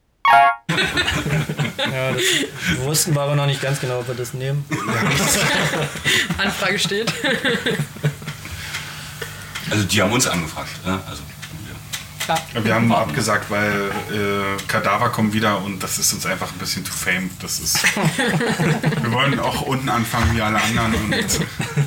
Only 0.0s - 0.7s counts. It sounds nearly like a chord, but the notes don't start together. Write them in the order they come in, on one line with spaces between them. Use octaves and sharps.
C#6 A#5 G#5 F5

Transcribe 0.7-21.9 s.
Ja, das wussten wir aber noch nicht ganz genau, ob wir das nehmen. Anfrage steht. Also die haben uns angefragt. Ja? Also. Klar. Wir haben nur abgesagt, weil äh, Kadaver kommen wieder und das ist uns einfach ein bisschen too fame. Das ist. wir wollen auch unten anfangen wie alle anderen. Und,